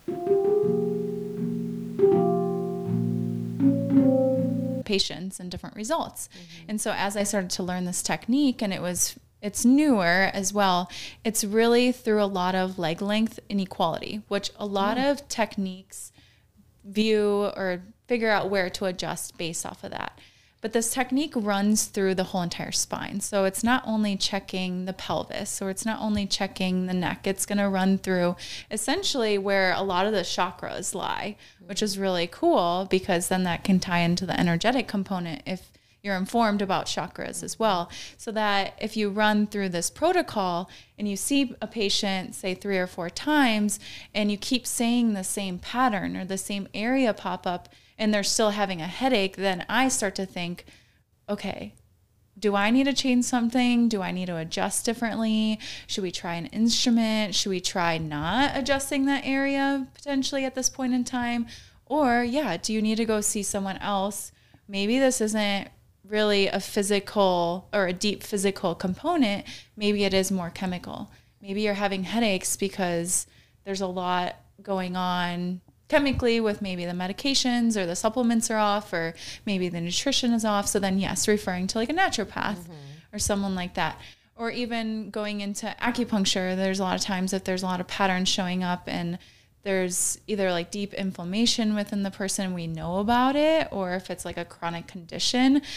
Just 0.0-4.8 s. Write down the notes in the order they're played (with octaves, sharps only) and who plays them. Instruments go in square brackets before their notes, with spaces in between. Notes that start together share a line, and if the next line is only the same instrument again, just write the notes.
[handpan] F4
G4
G#4
C3 F3 A#3
C3 F3 A#3
G4
C3 F3 A#3 F4
A#2 F3 A#3
A#2 F3 A#3 C#4
C#4
C4
A#2 F3 A#3